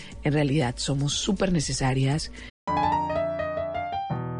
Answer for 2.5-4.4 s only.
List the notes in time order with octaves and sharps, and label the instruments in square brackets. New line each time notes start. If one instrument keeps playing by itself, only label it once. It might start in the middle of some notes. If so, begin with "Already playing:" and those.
[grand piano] F2 D3 B5
G#5
A5
A#5
D#5
E5
D#5
E5
F5
G5
E2 B2